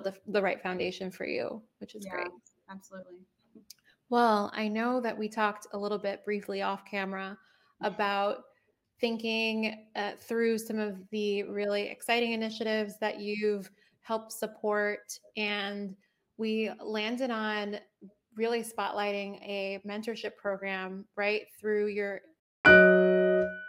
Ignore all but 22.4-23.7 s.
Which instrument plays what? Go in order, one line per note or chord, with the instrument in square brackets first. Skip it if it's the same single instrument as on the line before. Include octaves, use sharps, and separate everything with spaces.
[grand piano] F#3 D#5 F#6 D7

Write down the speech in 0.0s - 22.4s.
the, the right foundation for you, which is yeah, great. Absolutely. Well, I know that we talked a little bit briefly off camera about thinking uh, through some of the really exciting initiatives that you've helped support. And we landed on really spotlighting a mentorship program right through your